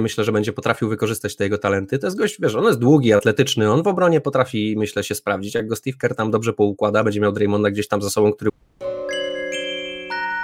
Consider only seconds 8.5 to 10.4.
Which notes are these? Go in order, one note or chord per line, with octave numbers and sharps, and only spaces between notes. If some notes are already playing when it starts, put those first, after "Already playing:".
F#3 D4 C5
G#6 C7 F#7
D7 E7 G7
A#5 F#6 A#6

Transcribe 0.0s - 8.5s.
myślę, że będzie potrafił wykorzystać te jego talenty. To jest gość wiesz, on jest długi, atletyczny, on w obronie potrafi, myślę, się sprawdzić. Jak go Steve Kerr tam dobrze poukłada, będzie miał Draymonda gdzieś tam za sobą, który